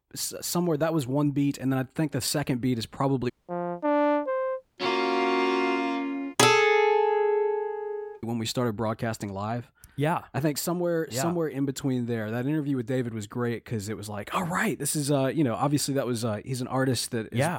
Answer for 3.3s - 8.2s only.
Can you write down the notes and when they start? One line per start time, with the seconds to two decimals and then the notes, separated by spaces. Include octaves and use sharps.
3.49 F3
3.83 D4
4.27 C5
4.81 A#3 C#4 F4 F#4
6.40 G#4 A4